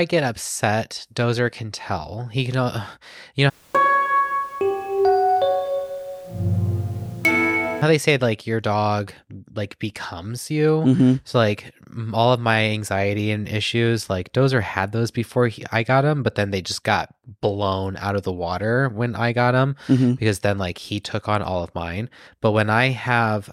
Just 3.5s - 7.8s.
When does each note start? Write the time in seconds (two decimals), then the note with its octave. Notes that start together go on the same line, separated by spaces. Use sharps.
3.75 C#5
4.61 G4
5.05 F#5
5.42 C#5
6.26 G1 A#2 F3
7.25 B3 E4 A4 C#7